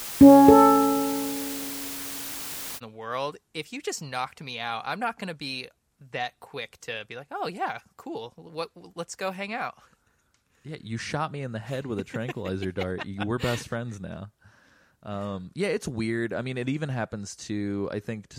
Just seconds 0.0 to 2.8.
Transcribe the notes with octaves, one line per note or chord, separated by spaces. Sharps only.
C#4
A4